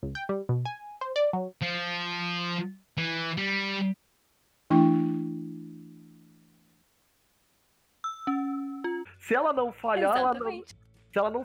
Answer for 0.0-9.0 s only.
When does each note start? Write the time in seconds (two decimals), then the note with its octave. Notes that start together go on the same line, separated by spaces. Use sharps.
0.03 C#2
0.15 G5
0.29 G3
0.49 B2
0.65 G#5
1.01 C5
1.16 D5
1.33 F#3
1.62 F3
2.97 E3
3.37 G3
4.70 E3 A3 D4 E4 G5 C#6
8.04 E6
8.27 C#4
8.84 F4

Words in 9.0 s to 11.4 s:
Se ela não falhar, ela não, se ela não